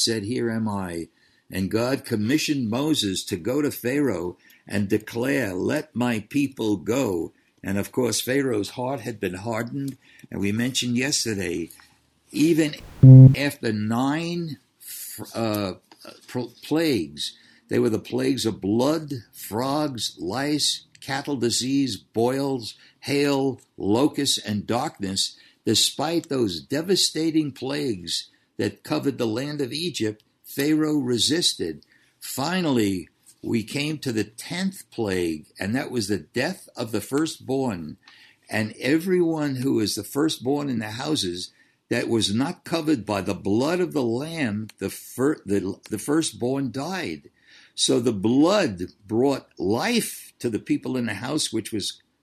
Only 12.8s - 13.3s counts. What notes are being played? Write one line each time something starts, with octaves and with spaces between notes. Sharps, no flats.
C3